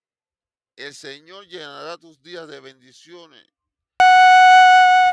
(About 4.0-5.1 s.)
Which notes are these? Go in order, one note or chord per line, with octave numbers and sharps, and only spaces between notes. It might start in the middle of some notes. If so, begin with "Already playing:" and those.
Already playing: F#5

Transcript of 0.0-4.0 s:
El Señor llenará tus días de bendiciones